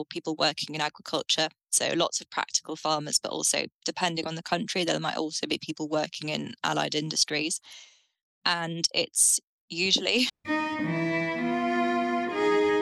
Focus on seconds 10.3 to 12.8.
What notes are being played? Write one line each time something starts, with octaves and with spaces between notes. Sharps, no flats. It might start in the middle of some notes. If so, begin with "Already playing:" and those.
D#4
E3 E4
B3 F4
D#4 G#4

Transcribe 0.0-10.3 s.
people working in agriculture. So lots of practical farmers, but also depending on the country, there might also be people working in allied industries. And it's usually,